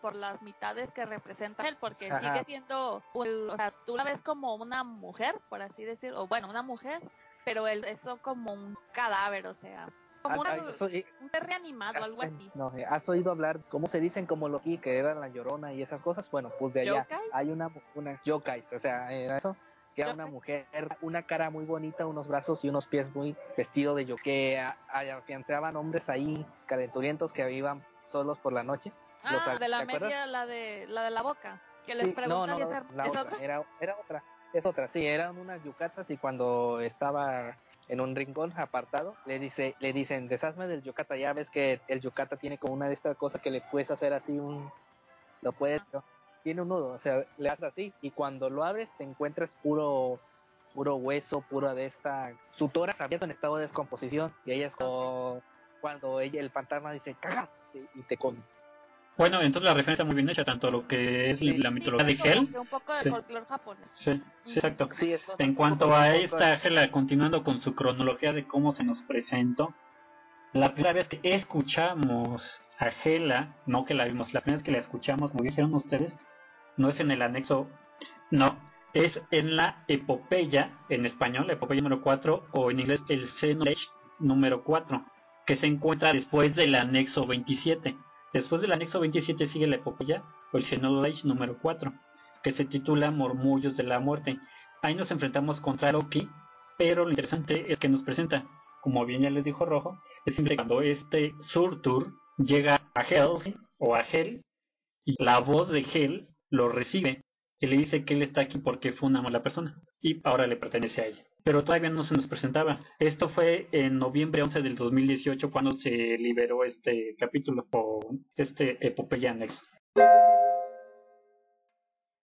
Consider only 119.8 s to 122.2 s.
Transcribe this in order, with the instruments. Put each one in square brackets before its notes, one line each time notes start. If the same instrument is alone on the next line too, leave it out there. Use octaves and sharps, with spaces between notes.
[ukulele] G#4 C5 D#5 F5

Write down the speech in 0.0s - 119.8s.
por las mitades que representa él, porque Ajá. sigue siendo, un- o sea, tú la ves como una mujer, por así decirlo, o bueno, una mujer, pero él eso como un cadáver, o sea, como una- ah, soy- un ser reanimado, algo así. No, eh, ¿has oído hablar cómo se dicen como los que era la llorona y esas cosas? Bueno, pues de allá ¿Yokais? hay una una yokais, o sea, era eso que era una mujer, una cara muy bonita, unos brazos y unos pies muy vestido de yo que afianzaban hombres ahí calenturientos que iban solos por la noche. Los Ah, al- de la media, la de la de la boca, que les Sí, preguntan no, si no, es, la ¿es otra, otra? Era, era otra, es otra, sí, eran unas yucatas y cuando estaba en un rincón apartado, le dice, le dicen, deshazme del yucata, ya ves que el yucata tiene como una de estas cosas que le puedes hacer así un, lo puedes, tiene un nudo, o sea, le haces así y cuando lo abres te encuentras puro, puro hueso, pura de esta, su tórax abierto en estado de descomposición y ella es como, cuando ella, el fantasma dice, cagas y, y te come. Bueno, entonces la referencia muy bien hecha, tanto lo que es Sí. la Sí, mitología de como Hell. que un poco de Sí. folclore japonés. Sí, sí, exacto. Sí, En cuanto a esta Hela, continuando con su cronología de cómo se nos presentó, la primera vez que escuchamos a Hela, no que la vimos, la primera vez que la escuchamos, como dijeron ustedes, no es en el anexo, no, es en la epopeya, en español, la epopeya número 4, o en inglés el Xenoblade número 4, que se encuentra después del anexo 27. Después del anexo 27 sigue la epopeya, o el Xenoblade número 4, que se titula Murmullos de la Muerte. Ahí nos enfrentamos contra Loki, pero lo interesante es que nos presenta, como bien ya les dijo Rojo, es siempre cuando este Surtur llega a Hell o a Hell y la voz de Hell lo recibe y le dice que él está aquí porque fue una mala persona y ahora le pertenece a ella. Pero todavía no se nos presentaba. Esto fue en noviembre 11 del 2018 cuando se liberó este capítulo o este epopeya anexo.